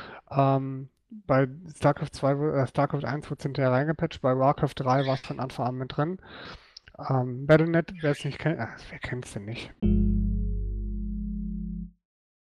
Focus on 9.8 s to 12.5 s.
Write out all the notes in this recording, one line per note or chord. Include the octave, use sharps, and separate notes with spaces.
G1 G2 F3 G#3